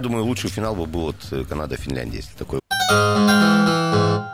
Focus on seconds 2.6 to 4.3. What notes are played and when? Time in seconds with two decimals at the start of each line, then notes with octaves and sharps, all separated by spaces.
2.71 G5
2.80 F#5
2.89 G#2 D#5 F5
3.15 G#2
3.28 F5 G5
3.40 E3
3.66 E3
3.92 G#2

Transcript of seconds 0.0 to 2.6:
думаю, лучший финал бы был от э, Канада-Финляндии, если такой